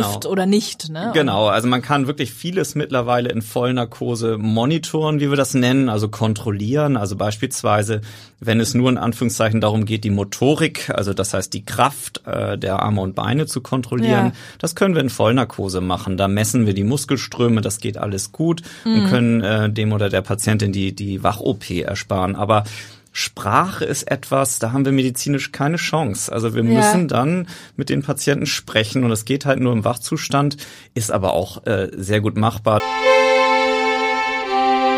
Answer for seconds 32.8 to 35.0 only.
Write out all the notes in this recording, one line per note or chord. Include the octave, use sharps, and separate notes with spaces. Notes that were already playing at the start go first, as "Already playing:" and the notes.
Already playing: C4 A4
C5
C4 G4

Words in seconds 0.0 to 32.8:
trifft oder nicht. Ne? Genau, also man kann wirklich vieles mittlerweile in Vollnarkose monitoren, wie wir das nennen, also kontrollieren. Also beispielsweise, wenn es nur in Anführungszeichen darum geht, die Motorik, also das heißt die Kraft äh, der Arme und Beine zu kontrollieren, ja. das können wir in Vollnarkose machen. Da messen wir die Muskelströme, das geht alles gut mhm. und können äh, dem oder der Patientin die, die Wach-OP ersparen. Aber Sprache ist etwas, da haben wir medizinisch keine Chance. Also wir ja. müssen dann mit den Patienten sprechen und es geht halt nur im Wachzustand, ist aber auch äh, sehr gut machbar.